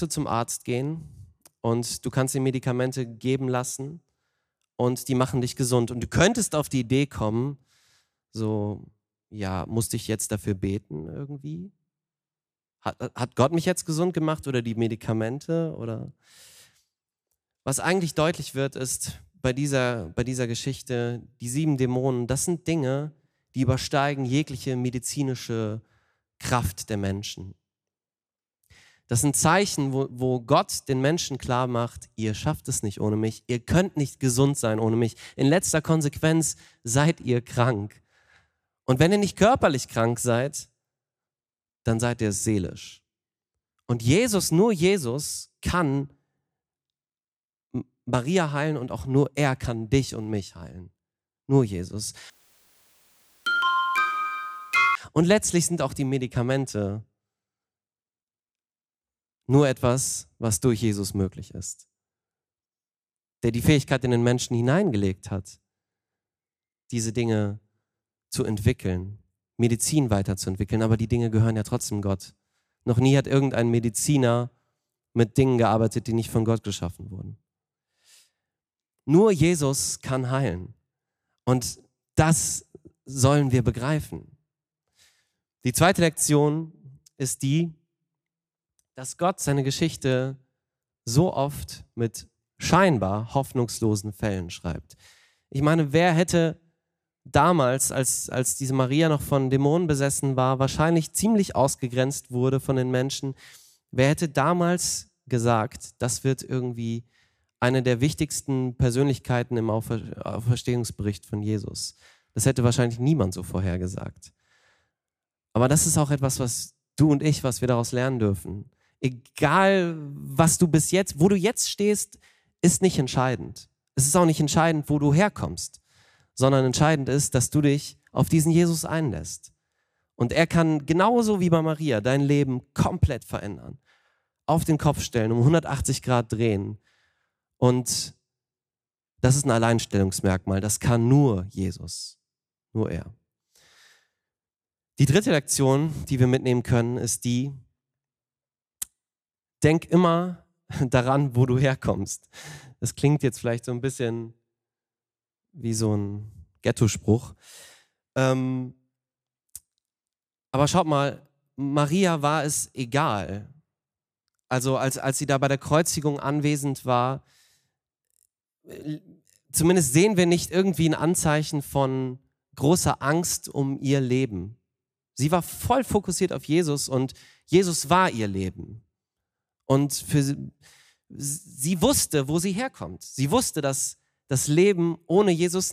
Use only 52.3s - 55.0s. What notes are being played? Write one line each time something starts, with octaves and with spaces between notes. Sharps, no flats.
F6 G7
C6
D#6 G6 D7
C#6 E6 F6 C7 D#7